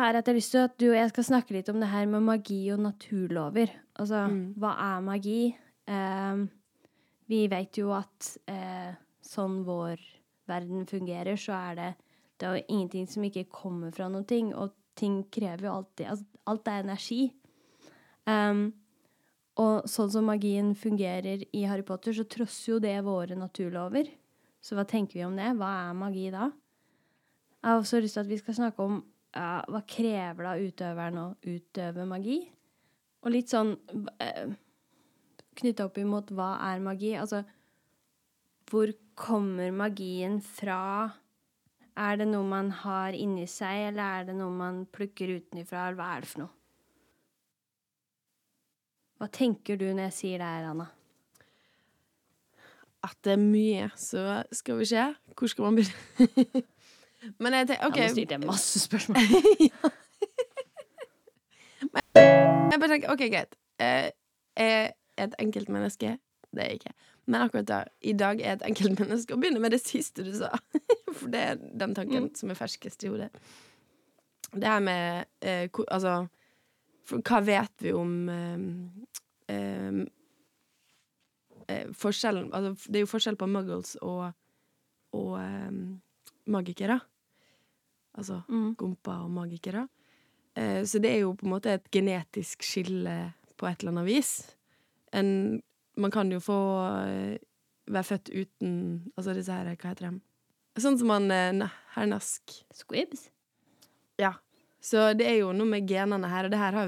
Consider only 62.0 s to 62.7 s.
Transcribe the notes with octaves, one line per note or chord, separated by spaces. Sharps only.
C#3 E3 C#5 E5